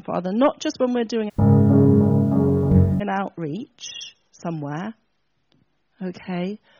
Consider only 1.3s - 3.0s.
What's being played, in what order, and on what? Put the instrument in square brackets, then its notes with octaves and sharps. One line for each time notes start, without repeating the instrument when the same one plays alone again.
[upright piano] F#1 [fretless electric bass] G#2
[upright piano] F#2 C#3
F#1
F#2 C#3
F#1
[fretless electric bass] F#2